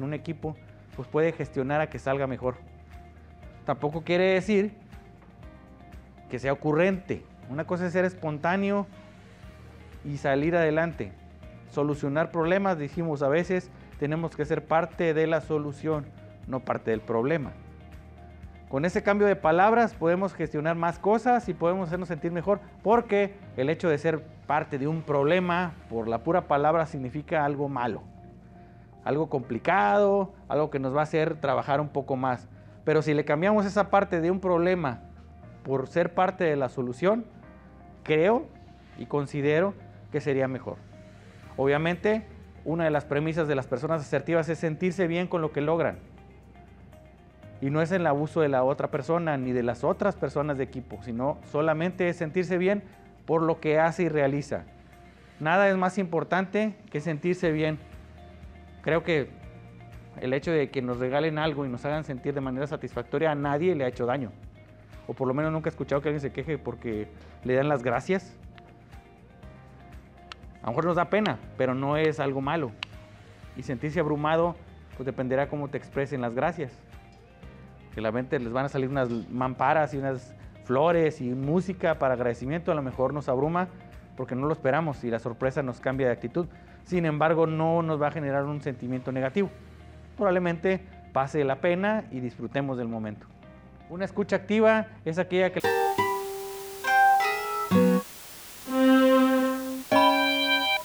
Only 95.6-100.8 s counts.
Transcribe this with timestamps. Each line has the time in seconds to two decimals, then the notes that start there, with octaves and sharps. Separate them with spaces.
95.64 G4 A#4 A5 A#5
95.98 G4 B5
96.84 C5 G5
97.20 G#4 A#4 E5
97.71 F#3 B3 C#4 C#5
98.69 C4
99.92 C#4 D#5 G5 B5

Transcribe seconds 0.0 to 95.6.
un equipo, pues puede gestionar a que salga mejor. Tampoco quiere decir que sea ocurrente. Una cosa es ser espontáneo y salir adelante. Solucionar problemas, dijimos a veces, tenemos que ser parte de la solución, no parte del problema. Con ese cambio de palabras podemos gestionar más cosas y podemos hacernos sentir mejor porque el hecho de ser parte de un problema por la pura palabra significa algo malo, algo complicado, algo que nos va a hacer trabajar un poco más. Pero si le cambiamos esa parte de un problema por ser parte de la solución, creo y considero que sería mejor. Obviamente, una de las premisas de las personas asertivas es sentirse bien con lo que logran y no es el abuso de la otra persona ni de las otras personas de equipo, sino solamente es sentirse bien por lo que hace y realiza. Nada es más importante que sentirse bien. Creo que el hecho de que nos regalen algo y nos hagan sentir de manera satisfactoria a nadie le ha hecho daño. O por lo menos nunca he escuchado que alguien se queje porque le dan las gracias. A lo mejor nos da pena, pero no es algo malo. Y sentirse abrumado, pues dependerá cómo te expresen las gracias que la mente les van a salir unas mamparas y unas flores y música para agradecimiento, a lo mejor nos abruma porque no lo esperamos y la sorpresa nos cambia de actitud. Sin embargo, no nos va a generar un sentimiento negativo. Probablemente pase la pena y disfrutemos del momento. Una escucha activa es aquella que